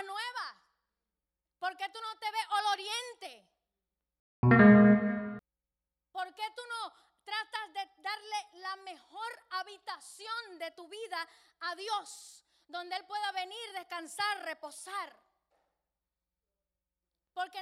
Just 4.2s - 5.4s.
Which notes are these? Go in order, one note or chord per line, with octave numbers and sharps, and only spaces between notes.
B2
A#3
G#3